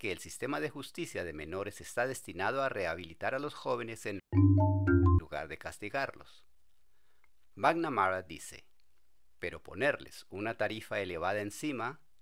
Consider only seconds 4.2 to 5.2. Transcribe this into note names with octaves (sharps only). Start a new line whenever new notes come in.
G2 C#4 D4
D#5 A5
F2 C#4 F4 F6 G6
F2 C6